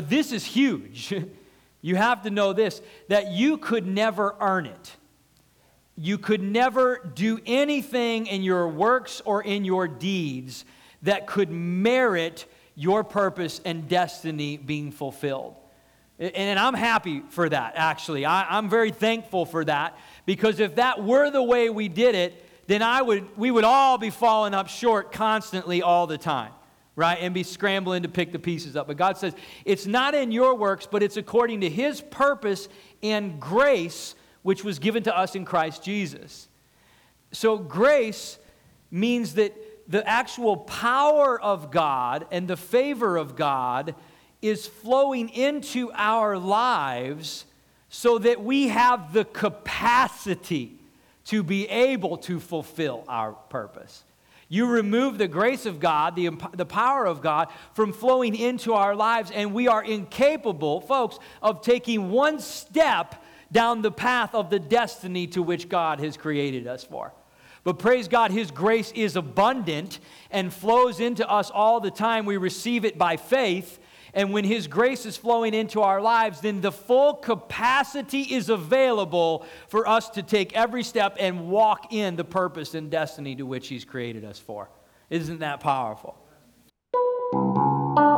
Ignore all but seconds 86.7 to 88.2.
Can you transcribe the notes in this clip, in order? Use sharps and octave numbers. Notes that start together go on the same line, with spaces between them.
B4
C2
C#2
D4